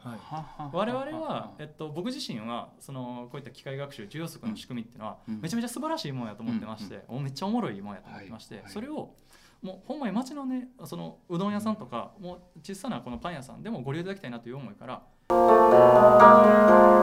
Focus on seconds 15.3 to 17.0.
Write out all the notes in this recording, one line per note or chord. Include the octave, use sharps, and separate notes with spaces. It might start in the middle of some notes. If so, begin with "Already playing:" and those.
Already playing: F3 A#3
A3
B2
G#3
G#3 A#3
G#3
F3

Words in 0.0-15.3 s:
はい我々は、えっと、僕自身はそのこういった機械学習需要予測の仕組みっていうのは、うん。めちゃめちゃ素晴らしいものやと思ってまして、おめっちゃおもろいものやと思ってまして、はい。はいそれをもうほんまに町のねそのうどん屋さんとか、もう小さなこのパン屋さんでもご利用いただきたいなという思いから